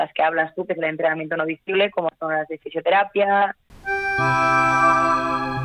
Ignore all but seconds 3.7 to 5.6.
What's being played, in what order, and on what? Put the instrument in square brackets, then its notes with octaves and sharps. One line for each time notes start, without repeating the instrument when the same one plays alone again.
[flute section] G4 [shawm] G5
[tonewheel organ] C3 G#5 [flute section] E4 D6 G6